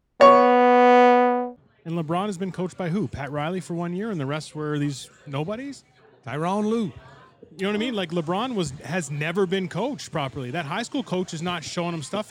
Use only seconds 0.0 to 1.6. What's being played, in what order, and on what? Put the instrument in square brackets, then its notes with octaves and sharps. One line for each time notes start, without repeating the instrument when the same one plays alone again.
[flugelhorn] B3 [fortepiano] C#5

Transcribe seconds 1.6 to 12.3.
And LeBron has been coached by who? Pat Riley for one year, and the rest were these nobodies. Tyronn Lue. You know what I mean? Like LeBron was has never been coached properly. That high school coach is not showing him stuff.